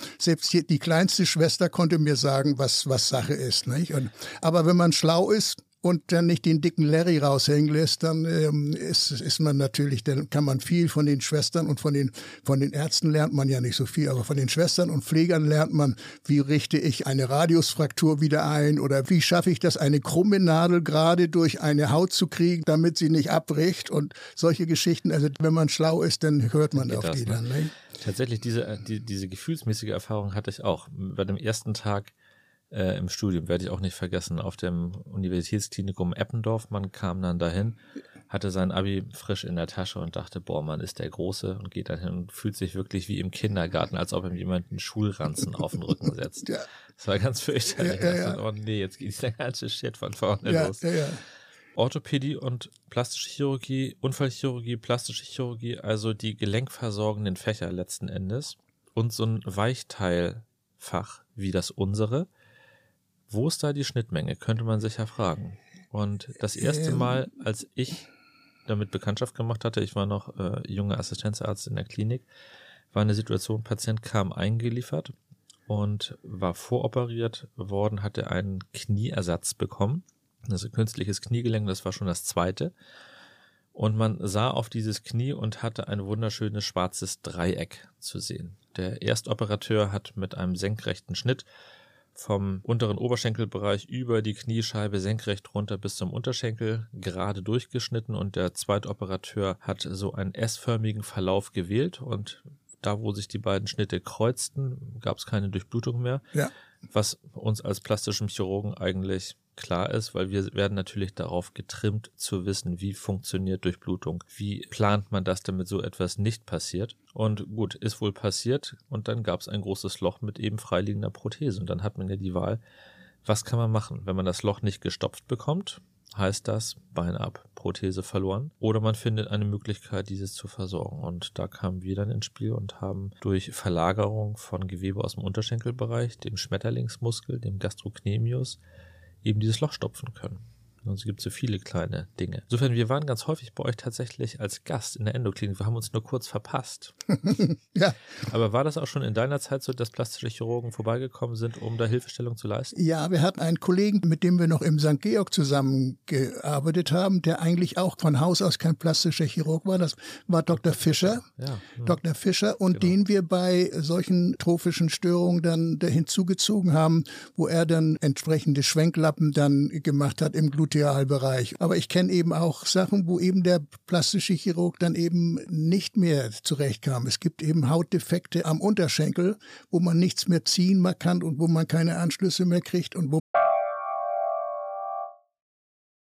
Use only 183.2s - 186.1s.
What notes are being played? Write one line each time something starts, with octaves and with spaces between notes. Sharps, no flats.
D5 E5 F5 G5 C#6 D6